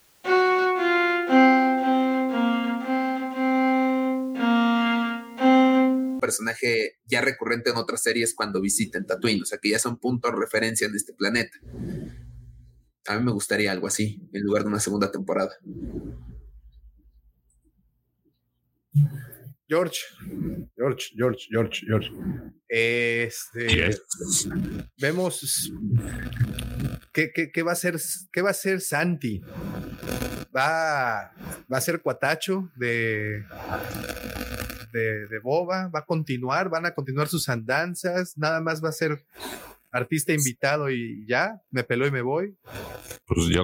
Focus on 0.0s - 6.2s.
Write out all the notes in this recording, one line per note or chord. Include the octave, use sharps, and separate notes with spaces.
F#4
F4
C4
C4
A#3
C4
C4
A#3
C4